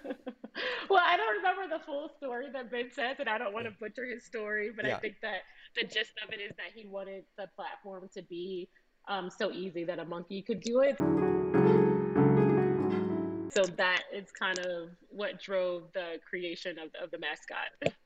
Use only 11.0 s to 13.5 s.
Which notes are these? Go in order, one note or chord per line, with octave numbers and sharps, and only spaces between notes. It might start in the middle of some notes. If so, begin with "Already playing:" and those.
Already playing: E2 D3 F#3 D4 E4 F#4 G#4
G#4
F#4
C#2 C#3 F#3 G#4
A4
G#4
C#2 C#3 F#3 A4
G#4
G#4
F#4
G#2 F#3
E4